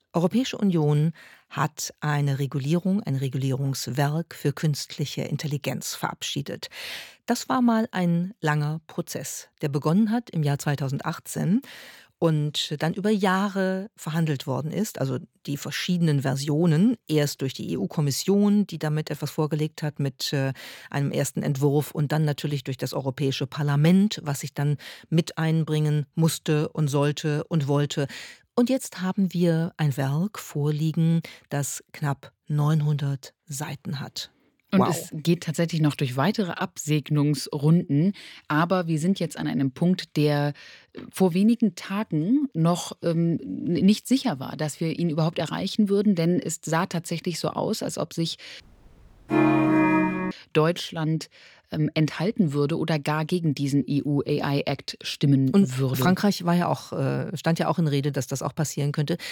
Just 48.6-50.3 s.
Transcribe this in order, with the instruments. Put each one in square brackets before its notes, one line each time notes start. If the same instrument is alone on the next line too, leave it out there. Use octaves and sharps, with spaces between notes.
[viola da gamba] C#3 A3 F4 [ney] D#4
[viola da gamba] F#3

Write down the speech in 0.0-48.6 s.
Europäische Union hat eine Regulierung, ein Regulierungswerk für künstliche Intelligenz verabschiedet. Das war mal ein langer Prozess, der begonnen hat im Jahr 2018 und dann über Jahre verhandelt worden ist, also die verschiedenen Versionen, erst durch die EU-Kommission, die damit etwas vorgelegt hat mit äh, einem ersten Entwurf und dann natürlich durch das Europäische Parlament, was sich dann mit einbringen musste und sollte und wollte. Und jetzt haben wir ein Werk vorliegen, das knapp 900 Seiten hat. Und wow. es geht tatsächlich noch durch weitere Absegnungsrunden. Aber wir sind jetzt an einem Punkt, der vor wenigen Tagen noch ähm, nicht sicher war, dass wir ihn überhaupt erreichen würden. Denn es sah tatsächlich so aus, als ob sich